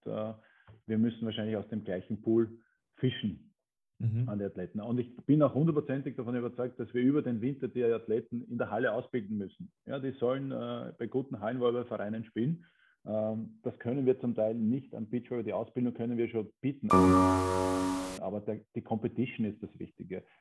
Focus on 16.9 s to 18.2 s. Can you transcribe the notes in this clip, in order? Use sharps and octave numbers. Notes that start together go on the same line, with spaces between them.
F#2 D6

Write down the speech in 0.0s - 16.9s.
äh, wir müssen wahrscheinlich aus dem gleichen Pool fischen mhm. an die Athleten. Und ich bin auch hundertprozentig davon überzeugt, dass wir über den Winter die Athleten in der Halle ausbilden müssen. Ja, die sollen äh, bei guten Hallenvolleyballvereinen spielen. Ähm, das können wir zum Teil nicht am Beachvolleyball, die Ausbildung können wir schon bieten,